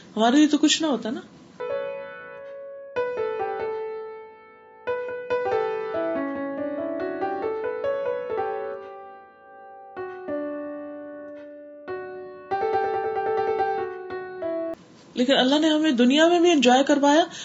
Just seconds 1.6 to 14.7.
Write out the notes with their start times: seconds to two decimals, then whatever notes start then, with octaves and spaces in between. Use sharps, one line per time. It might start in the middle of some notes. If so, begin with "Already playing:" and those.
Already playing: A4 B4
1.70 C#5
2.96 B4
3.17 A4
3.39 G4
3.60 A4
4.87 B4
5.08 B4
5.30 B4
5.45 G4
5.52 A4
5.94 E4
6.15 C#4
6.35 C#4
6.58 D4
6.78 E4
7.00 F#4
7.21 G4
7.42 A4
7.64 B4
7.84 C#5
8.05 B4
8.30 A4
8.37 G4
9.97 F#4
10.28 D4
11.88 F#4
12.51 G4
12.61 A4
12.73 G4
12.84 A4
12.94 G4
13.04 A4
13.16 G4
13.26 A4
13.37 G4
13.47 A4
13.59 G4
13.78 F#4
14.10 F#4
14.42 E4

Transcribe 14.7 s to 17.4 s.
لیکن اللہ نے ہمیں دنیا میں بھی انجوائے کروایا